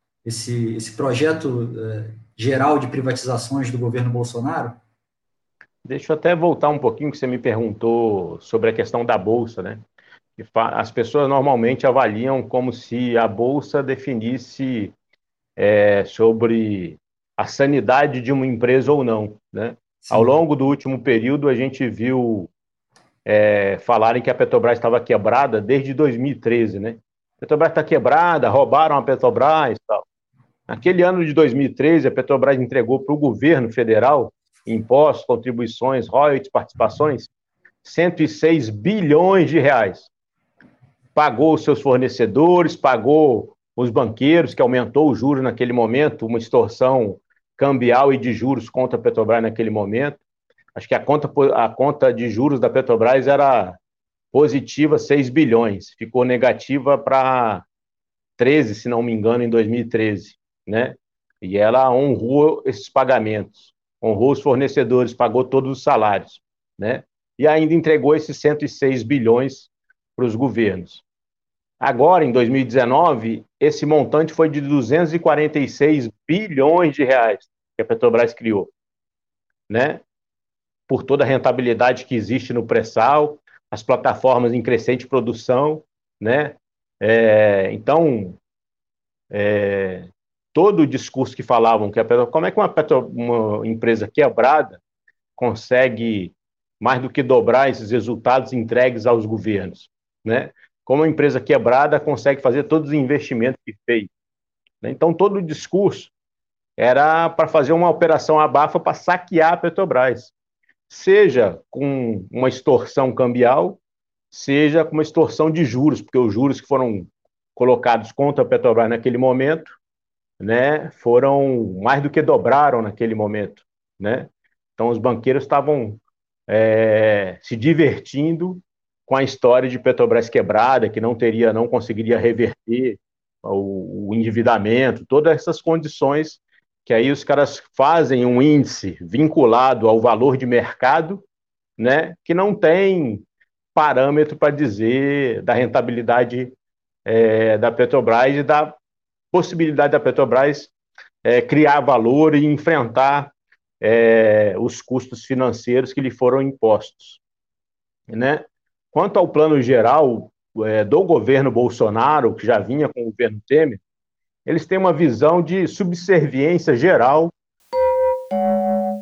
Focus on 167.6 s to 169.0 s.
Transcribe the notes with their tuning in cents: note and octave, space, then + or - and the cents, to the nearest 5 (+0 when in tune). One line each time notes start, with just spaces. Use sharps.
C5 -20 A#5 +45
G#3 +0 C#5 +35 F#5 +0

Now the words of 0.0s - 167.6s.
esse, esse projeto é, geral de privatizações do governo Bolsonaro? Deixa eu até voltar um pouquinho que você me perguntou sobre a questão da bolsa, né? As pessoas normalmente avaliam como se a bolsa definisse é, sobre a sanidade de uma empresa ou não, né? Ao longo do último período, a gente viu é, falarem que a Petrobras estava quebrada desde 2013, né? A Petrobras está quebrada, roubaram a Petrobras tal. Naquele ano de 2013, a Petrobras entregou para o governo federal impostos, contribuições, royalties, participações, 106 bilhões de reais. Pagou os seus fornecedores, pagou os banqueiros, que aumentou o juro naquele momento, uma extorsão cambial e de juros contra a Petrobras naquele momento. Acho que a conta, a conta de juros da Petrobras era positiva 6 bilhões, ficou negativa para 13, se não me engano, em 2013, né? E ela honrou esses pagamentos honrou os fornecedores, pagou todos os salários, né? E ainda entregou esses 106 bilhões para os governos. Agora, em 2019, esse montante foi de 246 bilhões de reais que a Petrobras criou, né? Por toda a rentabilidade que existe no pré-sal, as plataformas em crescente produção, né? É, então, é, todo o discurso que falavam que a Petro, como é que uma, Petro, uma empresa quebrada consegue mais do que dobrar esses resultados entregues aos governos, né? Como uma empresa quebrada consegue fazer todos os investimentos que fez. Né? Então, todo o discurso era para fazer uma operação abafa para saquear a Petrobras, seja com uma extorsão cambial, seja com uma extorsão de juros, porque os juros que foram colocados contra a Petrobras naquele momento né, foram mais do que dobraram naquele momento, né? Então os banqueiros estavam é, se divertindo com a história de Petrobras quebrada, que não teria, não conseguiria reverter o, o endividamento, todas essas condições que aí os caras fazem um índice vinculado ao valor de mercado, né, que não tem parâmetro para dizer da rentabilidade é, da Petrobras e da possibilidade da Petrobras é, criar valor e enfrentar é, os custos financeiros que lhe foram impostos. Né? Quanto ao plano geral é, do governo Bolsonaro, que já vinha com o governo Temer, eles têm uma visão de subserviência geral